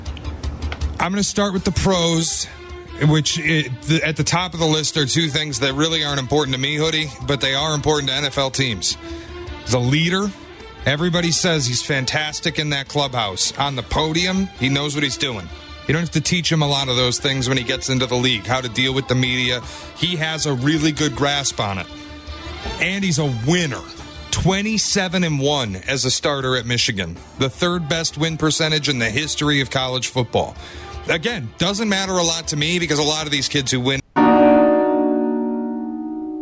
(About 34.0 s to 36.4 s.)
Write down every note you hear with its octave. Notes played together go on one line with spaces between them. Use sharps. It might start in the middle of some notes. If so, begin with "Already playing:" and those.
A#3 D4 D#4 F#4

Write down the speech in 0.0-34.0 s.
I'm going to start with the pros, which it, at the top of the list are two things that really aren't important to me, Hoodie, but they are important to NFL teams. The leader Everybody says he's fantastic in that clubhouse. On the podium, he knows what he's doing. You don't have to teach him a lot of those things when he gets into the league, how to deal with the media. He has a really good grasp on it. And he's a winner. 27 and 1 as a starter at Michigan, the third best win percentage in the history of college football again, doesn't matter a lot to me because a lot of these kids who win